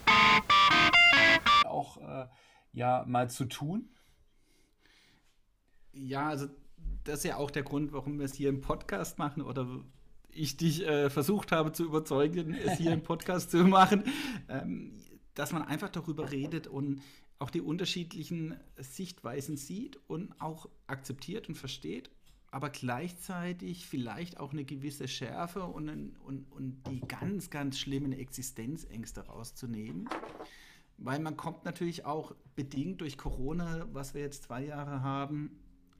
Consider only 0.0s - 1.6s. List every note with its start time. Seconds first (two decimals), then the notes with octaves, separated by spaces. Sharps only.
0.08 G#3 A4
0.50 B4 D5
0.71 D#4 F4
0.94 F5
1.13 C#4 E4
1.47 A#3 D5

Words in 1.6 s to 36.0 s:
auch äh, ja mal zu tun? Ja, also das ist ja auch der Grund, warum wir es hier im Podcast machen oder ich dich äh, versucht habe zu überzeugen, es hier im Podcast zu machen, ähm, dass man einfach darüber redet und auch die unterschiedlichen Sichtweisen sieht und auch akzeptiert und versteht aber gleichzeitig vielleicht auch eine gewisse Schärfe und, und, und die ganz, ganz schlimmen Existenzängste rauszunehmen. Weil man kommt natürlich auch bedingt durch Corona, was wir jetzt zwei Jahre haben,